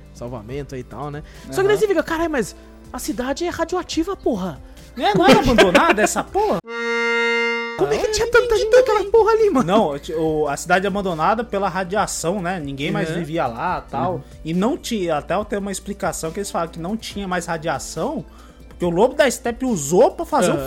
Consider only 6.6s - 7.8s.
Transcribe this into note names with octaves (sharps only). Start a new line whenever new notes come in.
A#3